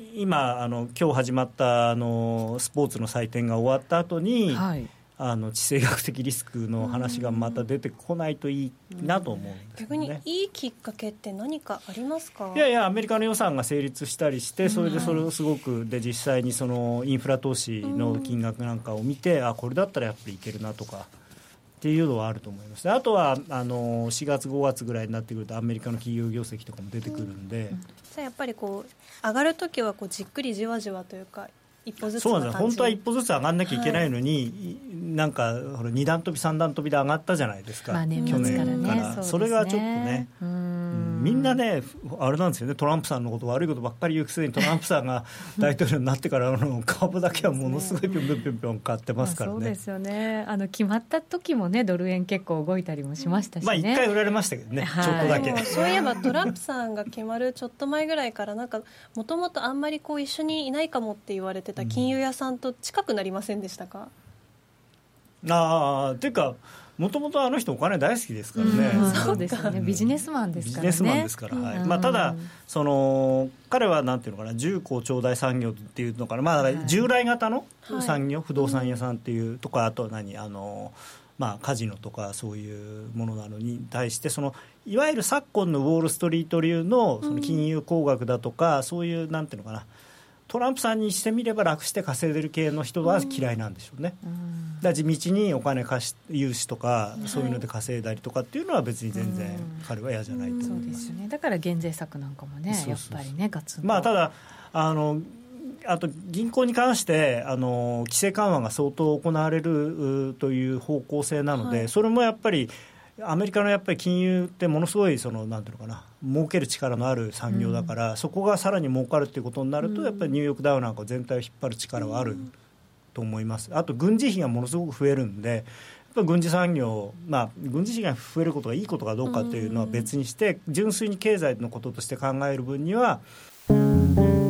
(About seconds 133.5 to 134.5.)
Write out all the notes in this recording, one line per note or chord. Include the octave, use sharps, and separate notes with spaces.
C#3 G#3
F2
C#3 G3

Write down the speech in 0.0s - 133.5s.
今あの、今日始まったあのスポーツの祭典が終わった後に、はい、あの地政学的リスクの話がまた出てこないといいなと思うんね、逆にいいきっかけって何かありますか？いやいや、アメリカの予算が成立したりして、それでそれをすごく、で実際にそのインフラ投資の金額なんかを見て、あこれだったらやっぱりいけるなとか。っていうのはあると思います。あとはあの4月、5月ぐらいになってくるとアメリカの企業業績とかも出てくるんで、うん、じゃやっぱりこう上がるときはこうじっくりじわじわというか 一歩ずつそうなんです本当は一歩ずつ上がんなきゃいけないのに、はい、なんかほら2段飛び3段飛びで上がったじゃないですか、まあ、去年から、ね、それがちょっとね。みんなね、あれなんですよね、トランプさんのこと、悪いことばっかり言うくせに、トランプさんが大統領になってからの株だけはものすごいぴょんぴょんぴょんぴょん買ってますからね、そうですよね、あの決まった時もね、ドル円結構動いたりもしましたし、ね、まあ一回売られましたけどね、はい、ちょっとだけ。そういえば、トランプさんが決まるちょっと前ぐらいから、なんか、もともとあんまりこう一緒にいないかもって言われてた金融屋さんと近くなりませんでしたか、うん、ああ、ていうか、もともとあの人お金大好きですからね、うん、そうですね。ビジネスマンですからね。ビジネスマンですから、はい。まあ、ただその彼はなんていうのかな重工長大産業っていうのかな、まあ、従来型の産業、はい、不動産屋さんっていうとかあと何？あのまあ、カジノとかそういうものなのに対してそのいわゆる昨今のウォール・ストリート流のその金融工学だとか、そういうなんていうのかなトランプさんにしてみれば楽して稼いでる系の人は嫌いなんでしょうね。だ地道にお金貸し融資とか、そういうので稼いだりとかっていうのは別に全然彼は嫌じゃないと思います、ね、だから減税策なんかもねやっぱりねガツンまあただあのあと銀行に関してあの規制緩和が相当行われるという方向性なので、はい、それもやっぱりアメリカのやっぱり金融ってものすごいそのなんていうのかな儲ける力のある産業だから、うん、そこがさらに儲かるということになると、やっぱりニューヨークダウなんか全体を引っ張る力はあると思います。あと軍事費がものすごく増えるんで軍事産業、まあ、軍事費が増えることがいいことかどうかというのは別にして、純粋に経済のこととして考える分には、